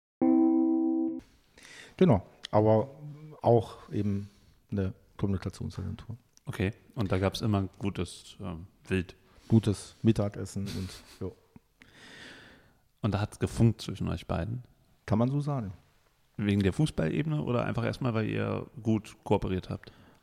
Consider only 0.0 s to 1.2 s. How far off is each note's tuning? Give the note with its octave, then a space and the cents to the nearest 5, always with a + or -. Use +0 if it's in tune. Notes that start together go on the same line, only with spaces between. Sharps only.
C4 -20 E4 -25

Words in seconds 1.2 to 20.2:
Genau, aber auch eben eine Kommunikationsagentur. Okay, und da gab es immer gutes ähm, Wild. Gutes Mittagessen und jo. Und da hat es gefunkt zwischen euch beiden? Kann man so sagen. Wegen der Fußballebene oder einfach erstmal, weil ihr gut kooperiert habt?